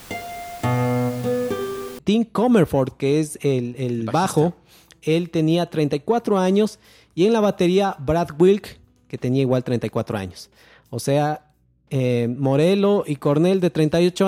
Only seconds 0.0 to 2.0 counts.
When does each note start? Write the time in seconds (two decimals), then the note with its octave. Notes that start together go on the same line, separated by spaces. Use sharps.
0.11 F5
0.63 B2
1.24 B3
1.50 G4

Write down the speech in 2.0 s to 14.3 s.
Tim Comerford, que es el, el bajo, él tenía 34 años. Y en la batería, Brad Wilk, que tenía igual 34 años. O sea, eh, Morello y Cornell de 38